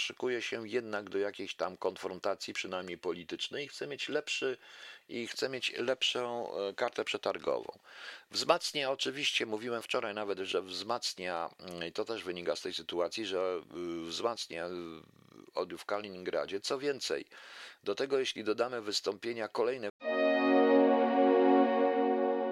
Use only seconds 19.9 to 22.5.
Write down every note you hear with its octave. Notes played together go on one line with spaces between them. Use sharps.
A#3 C#4 F#4 D#5